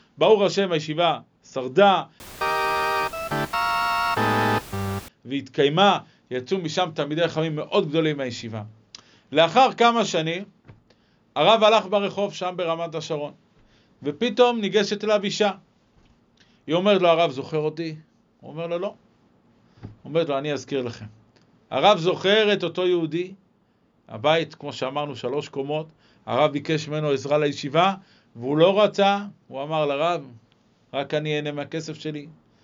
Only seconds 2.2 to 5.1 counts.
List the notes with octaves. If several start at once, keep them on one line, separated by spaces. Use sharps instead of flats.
G4 A#4 D#5 D6
E5
D3 A3 E4 G4
F5 A#5 C#6 E6
A2 G#3 B3 D#4 G4 A4
G2